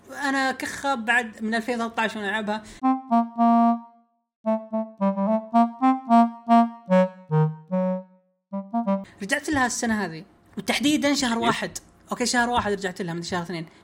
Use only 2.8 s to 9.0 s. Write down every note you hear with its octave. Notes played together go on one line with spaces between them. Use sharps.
C4
A#3
A#3
A3
A3
G3
G3
A3
A#3
C4
A#3
A#3
F#3
D#3
F#3
G3
A#3
G3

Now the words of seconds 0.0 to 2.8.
أنا كخة بعد من 2013 وأنا ألعبها.